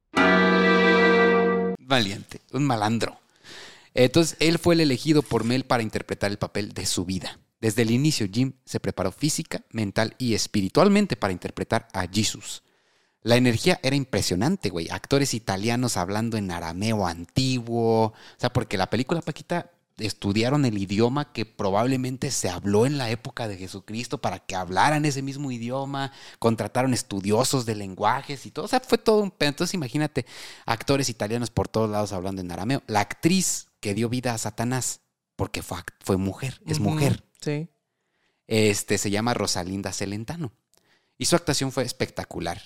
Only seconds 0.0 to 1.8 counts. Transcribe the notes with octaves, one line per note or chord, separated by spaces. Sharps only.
F#2 A#3 B3 E4 G4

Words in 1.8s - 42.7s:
Valiente, un malandro. Entonces, él fue el elegido por Mel para interpretar el papel de su vida. Desde el inicio, Jim se preparó física, mental y espiritualmente para interpretar a Jesus. La energía era impresionante, güey. Actores italianos hablando en arameo antiguo. O sea, porque la película Paquita estudiaron el idioma que probablemente se habló en la época de Jesucristo para que hablaran ese mismo idioma. Contrataron estudiosos de lenguajes y todo. O sea, fue todo un... Entonces, imagínate, actores italianos por todos lados hablando en arameo. La actriz que dio vida a Satanás, porque fue, fue mujer, es mujer Sí. este, se llama Rosalinda Celentano. Y su actuación fue espectacular.